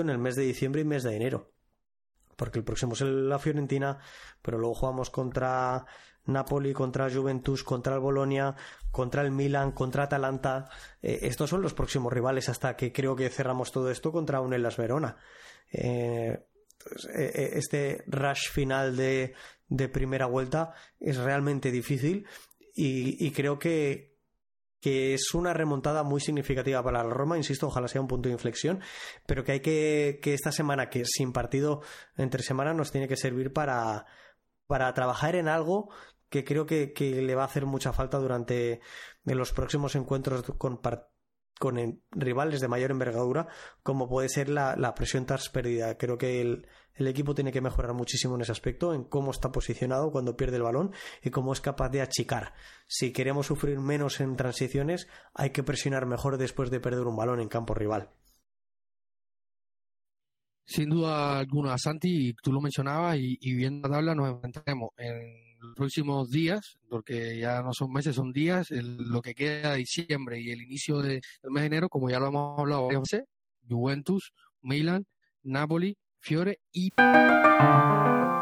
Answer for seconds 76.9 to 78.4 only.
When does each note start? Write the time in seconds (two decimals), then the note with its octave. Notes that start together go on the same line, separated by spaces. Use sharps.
76.98 B3 G5
77.14 D#4 G5
77.29 D#4 F5
77.44 D#4 D5
77.60 D3
77.75 D3
77.90 G#3
78.05 B3
78.21 F3